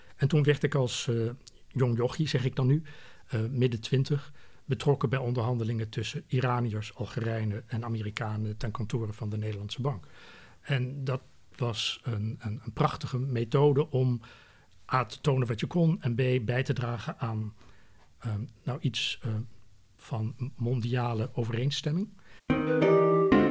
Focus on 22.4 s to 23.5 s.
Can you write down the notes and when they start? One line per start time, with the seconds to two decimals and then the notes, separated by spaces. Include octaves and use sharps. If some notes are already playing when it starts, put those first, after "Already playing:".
22.50 D#3 C4
22.67 B4
22.81 E3 D#4 G4 D5
23.32 D3 G#3 C4 F4 F#4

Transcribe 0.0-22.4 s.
En toen werd ik als uh, jong jochie, zeg ik dan nu, midden twintig, betrokken bij onderhandelingen tussen Iraniërs, Algerijnen en Amerikanen ten kantoren van de Nederlandse bank. En dat was een, een, een, prachtige methode om A te tonen wat je kon en B bij te dragen aan um, nou, iets uh, van mondiale overeenstemming